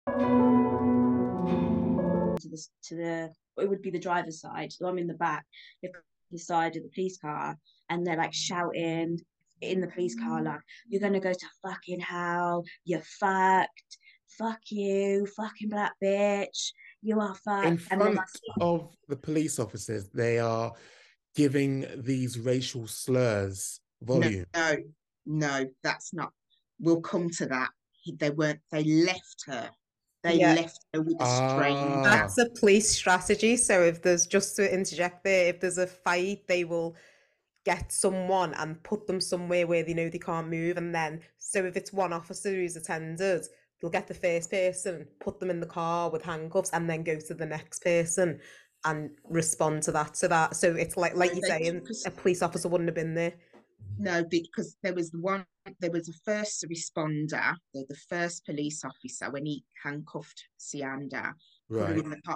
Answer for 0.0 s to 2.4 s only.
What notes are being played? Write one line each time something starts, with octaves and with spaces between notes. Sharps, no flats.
B3 C#5
B2 B4
B3 A4
B3 B4
B2
B3
B3
F#3
F3
D2
D2
D2
F3 C#5
A4